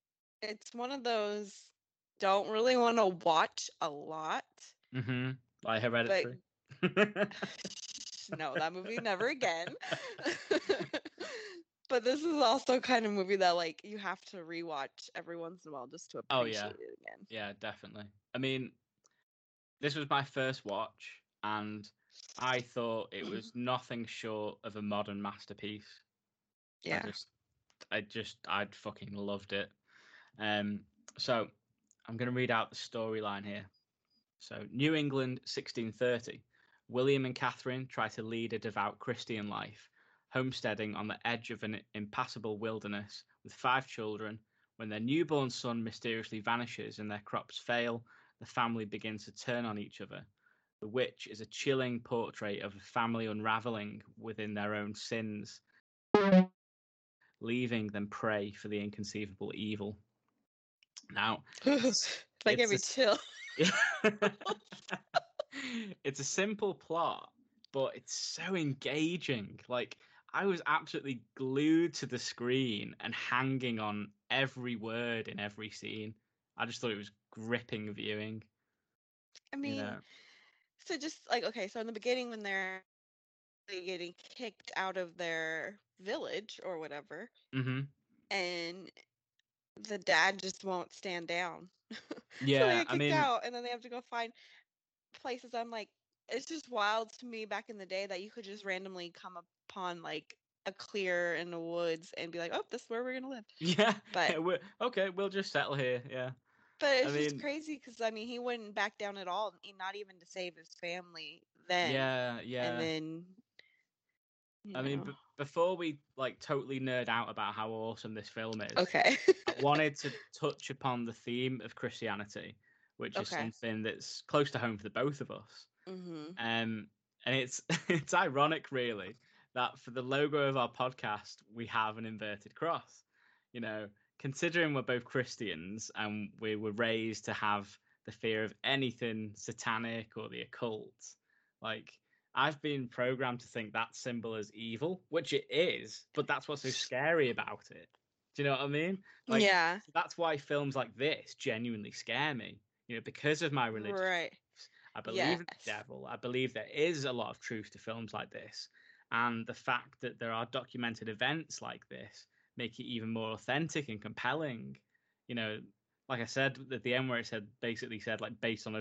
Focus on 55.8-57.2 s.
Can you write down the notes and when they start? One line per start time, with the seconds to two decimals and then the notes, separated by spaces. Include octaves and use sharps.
56.14 G#3
56.21 G3
56.32 F#3